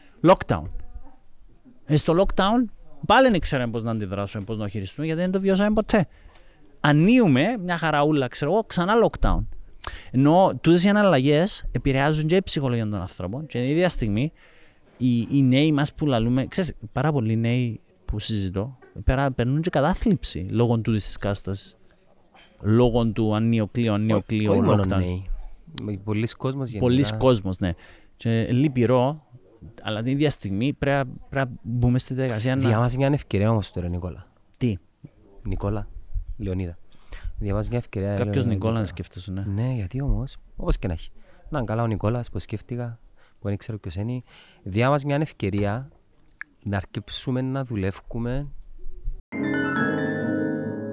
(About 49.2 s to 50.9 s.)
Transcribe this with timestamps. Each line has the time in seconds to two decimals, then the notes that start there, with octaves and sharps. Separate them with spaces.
49.32 F#2 C#3 G#3 D#4 C7
49.43 A6
49.54 F#6
49.64 E6
49.76 G#2 D#3 A3 C4 D#4 G#6
49.98 A6
50.19 G#2 D#3 A3 C4 D#4
50.63 A2 G#3 C#4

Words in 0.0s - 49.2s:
Lockdown. Ε, στο lockdown πάλι δεν ξέραμε πώς να αντιδράσουμε, πώς να χειριστούμε, γιατί δεν το βιώσαμε ποτέ. Ανοίγουμε μια χαραούλα, ξέρω εγώ, ξανά lockdown. Ενώ τούτες οι αναλλαγές επηρεάζουν και η ψυχολογία των ανθρώπων και την ίδια στιγμή οι, οι νέοι μας που λαλούμε, ξέρεις, πάρα πολλοί νέοι που συζητώ, πέρα, περνούν και κατάθλιψη λόγω τούτης της κατάστασης. Λόγω του ανιοκλείου, ανιοκλείου, Όχι μόνο lockdown. νέοι. Πολλοί κόσμος γενικά. Πολλοί κόσμος, ναι. Και λυπηρό, αλλά την ίδια στιγμή πρέπει πρέπει να μπούμε στη διαδικασία να... Διάβαζε μια ευκαιρία όμως τώρα Νικόλα. Τι, Νικόλα, Λεωνίδα. Διαβάζεις μια ευκαιρία. κάποιος Λεωνίδα, Νικόλα να τώρα. σκέφτεσαι, ναι. Ναι, γιατί όμως, όπως και να έχει. Να καλά ο Νικόλας που σκέφτηκα, που δεν ξέρω ποιος είναι. Διάβαζε μια ευκαιρία να αρκεψούμε να δουλεύουμε